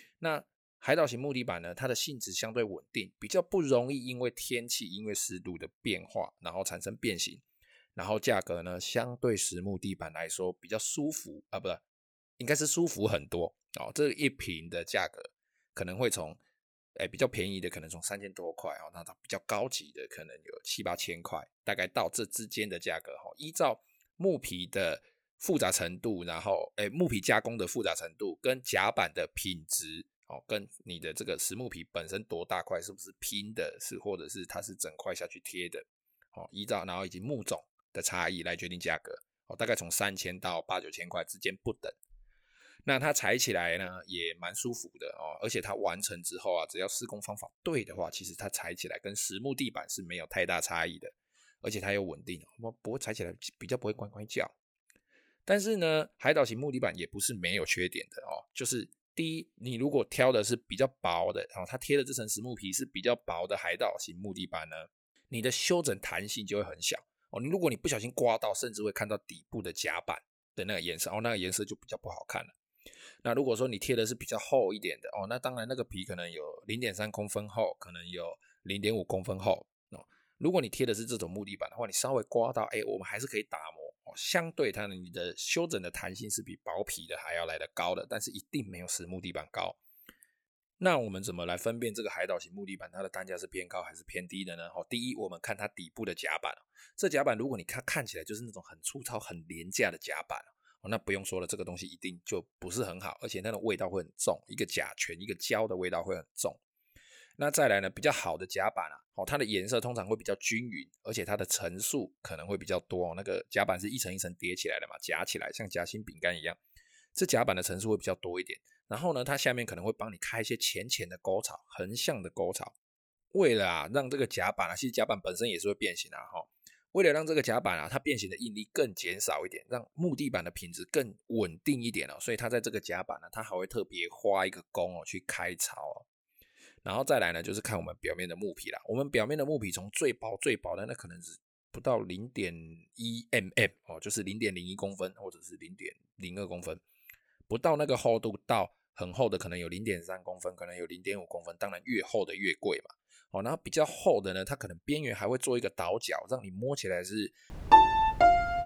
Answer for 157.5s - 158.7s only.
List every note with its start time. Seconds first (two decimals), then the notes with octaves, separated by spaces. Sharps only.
157.72 A5
158.21 F5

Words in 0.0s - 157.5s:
那海岛型木地板呢，它的性质相对稳定，比较不容易因为天气、因为湿度的变化，然后产生变形。然后价格呢，相对实木地板来说比较舒服啊，不是，应该是舒服很多哦。这一坪的价格可能会从。哎，比较便宜的可能从三千多块哦，那它比较高级的可能有七八千块，大概到这之间的价格哈。依照木皮的复杂程度，然后哎，木皮加工的复杂程度跟甲板的品质哦，跟你的这个实木皮本身多大块，是不是拼的，是或者是它是整块下去贴的哦？依照然后以及木种的差异来决定价格哦，大概从三千到八九千块之间不等。那它踩起来呢，也蛮舒服的哦，而且它完成之后啊，只要施工方法对的话，其实它踩起来跟实木地板是没有太大差异的，而且它又稳定，不不会踩起来比较不会乖乖叫。但是呢，海岛型木地板也不是没有缺点的哦，就是第一，你如果挑的是比较薄的，然后它贴的这层实木皮是比较薄的海岛型木地板呢，你的修整弹性就会很小哦。你如果你不小心刮到，甚至会看到底部的甲板的那个颜色哦，那个颜色就比较不好看了。那如果说你贴的是比较厚一点的哦，那当然那个皮可能有零点三公分厚，可能有零点五公分厚哦。如果你贴的是这种木地板的话，你稍微刮到，哎，我们还是可以打磨哦。相对它呢，你的修整的弹性是比薄皮的还要来得高的，但是一定没有实木地板高。那我们怎么来分辨这个海岛型木地板它的单价是偏高还是偏低的呢？哦，第一，我们看它底部的甲板，这甲板如果你看看起来就是那种很粗糙、很廉价的甲板。那不用说了，这个东西一定就不是很好，而且那种味道会很重，一个甲醛，一个胶的味道会很重。那再来呢，比较好的甲板啊，哦，它的颜色通常会比较均匀，而且它的层数可能会比较多。那个甲板是一层一层叠起来的嘛，夹起来像夹心饼干一样，这甲板的层数会比较多一点。然后呢，它下面可能会帮你开一些浅浅的沟槽，横向的沟槽。为了啊让这个甲板啊，其实甲板本身也是会变形啊，哈。为了让这个甲板啊，它变形的应力更减少一点，让木地板的品质更稳定一点哦，所以它在这个甲板呢，它还会特别花一个工哦去开槽哦。然后再来呢，就是看我们表面的木皮啦。我们表面的木皮从最薄最薄的那可能是不到零点 一 mm 哦，就是零点零一公分或者是零点零二公分，不到那个厚度到很厚的可能有零点三公分，可能有零点五公分，当然越厚的越贵嘛。哦，然后比较厚的呢，它可能边缘还会做一个倒角，让你摸起来是